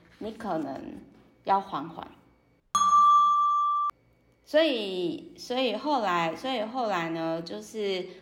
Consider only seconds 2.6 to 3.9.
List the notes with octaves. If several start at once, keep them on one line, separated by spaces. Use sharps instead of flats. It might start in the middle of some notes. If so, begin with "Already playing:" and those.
D6